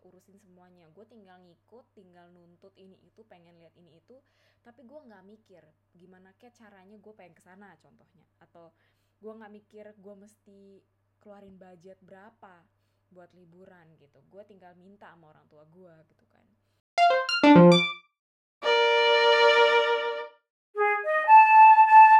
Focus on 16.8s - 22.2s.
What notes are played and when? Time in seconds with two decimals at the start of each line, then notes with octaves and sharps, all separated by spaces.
16.98 F5
17.10 C5
17.29 F6
17.43 D4
17.56 F3
17.72 D6
18.63 A#4 D5
20.75 G#4
21.04 D#5
21.27 A5
21.86 A5